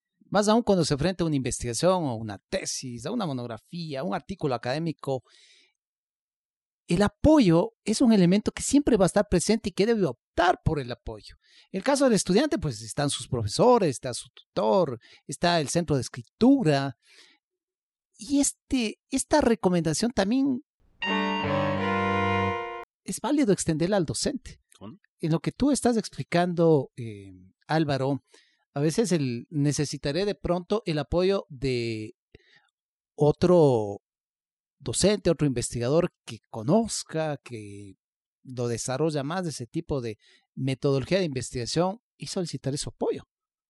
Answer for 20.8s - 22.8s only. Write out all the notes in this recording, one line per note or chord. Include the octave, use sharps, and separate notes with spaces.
G3 A3 D4 A#5
G2 D3 D#4 C#5
F4 A#4 B4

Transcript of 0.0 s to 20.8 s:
más aún cuando se enfrenta a una investigación o una tesis, a una monografía, a un artículo académico, el apoyo es un elemento que siempre va a estar presente y que debe optar por el apoyo. En el caso del estudiante, pues están sus profesores, está su tutor, está el centro de escritura. Y este, esta recomendación también